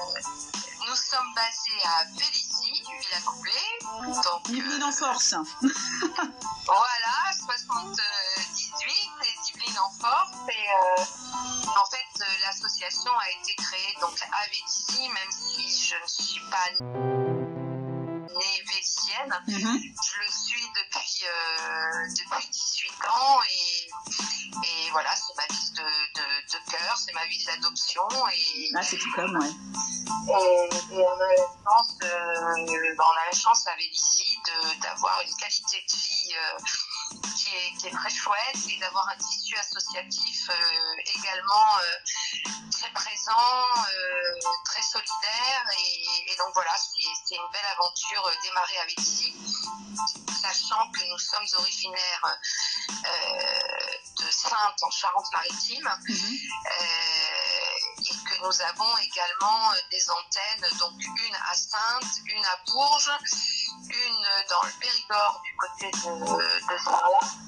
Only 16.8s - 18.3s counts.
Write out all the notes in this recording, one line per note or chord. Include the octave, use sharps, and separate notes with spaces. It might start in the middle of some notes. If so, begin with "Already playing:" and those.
Already playing: B2
C3 G4
E3
C3
E3
E4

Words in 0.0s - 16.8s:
nous sommes basés à Vélizy, Villa Coublé. Donc, Yveline en force. voilà, 78 et Yveline en force. Et euh, en fait, l'association a été créée donc à Vélizy, même si je ne suis pas